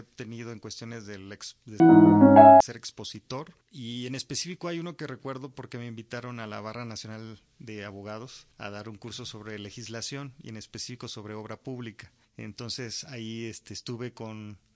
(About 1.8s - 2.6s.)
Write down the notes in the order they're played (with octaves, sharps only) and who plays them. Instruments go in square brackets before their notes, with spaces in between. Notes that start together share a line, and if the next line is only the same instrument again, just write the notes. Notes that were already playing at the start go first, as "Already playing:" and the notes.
Already playing: [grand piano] E3 F#5
G#2
G#2
C#4
E5 G#5